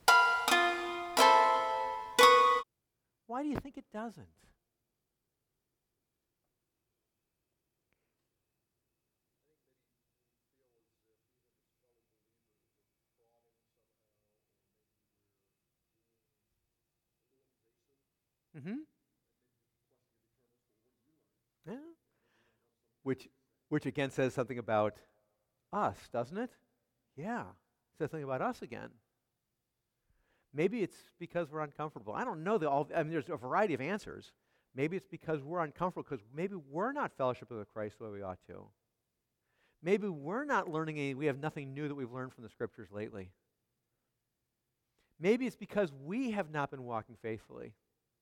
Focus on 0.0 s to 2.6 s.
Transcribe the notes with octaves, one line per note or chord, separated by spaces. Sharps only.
F5 B5
F4 D#6
A4 C5 E5 B5
B4 C#6 D#6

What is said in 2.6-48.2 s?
Why do you think it doesn't? Mm-hmm. Yeah. Which, which again says something about us, doesn't it? Yeah. It says something about us again. Maybe it's because we're uncomfortable. I don't know. The, all, I mean, there's a variety of answers. Maybe it's because we're uncomfortable because maybe we're not fellowship with Christ the way we ought to. Maybe we're not learning any, we have nothing new that we've learned from the scriptures lately. Maybe it's because we have not been walking faithfully.